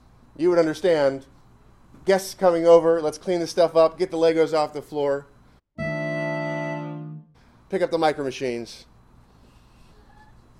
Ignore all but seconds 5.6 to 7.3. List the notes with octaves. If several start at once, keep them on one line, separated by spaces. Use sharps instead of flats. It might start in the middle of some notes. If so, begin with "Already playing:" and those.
D#3 F3 A3 D4 E5